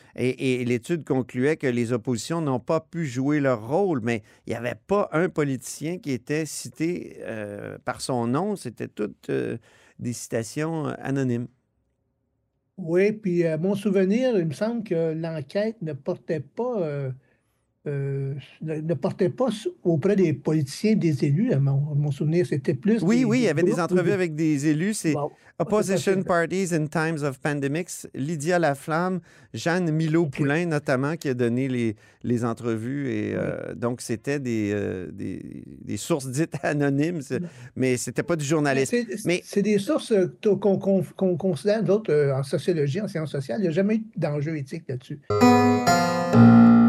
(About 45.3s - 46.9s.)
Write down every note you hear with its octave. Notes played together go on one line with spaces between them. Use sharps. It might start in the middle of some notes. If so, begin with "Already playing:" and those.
Already playing: G#2
B3
F3 F5
A#1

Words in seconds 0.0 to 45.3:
Et, l'étude concluait que les oppositions n'ont pas pu jouer leur rôle, mais il n'y avait pas un politicien qui était cité euh, par son nom. C'était toutes euh, des citations anonymes. Oui, puis à mon souvenir, il me semble que l'enquête ne portait pas, euh, ne, portait pas auprès des politiciens, des élus. À mon, à mon souvenir, c'était plus. Oui, des- oui, il y avait des entrevues avec des élus. C'est Opposition. Parties in Times of Pandemics, Lydia Laflamme, Jeanne Milo-Poulain notamment, qui a donné les, les entrevues. Et euh, donc, c'était des, euh, des, des sources dites anonymes, mais c'était pas du journalisme. C'est des sources qu'on qu'on- qu'on considère, d'autres, en sociologie, en sciences sociales. Il n'y a jamais eu d'enjeu éthique là-dessus.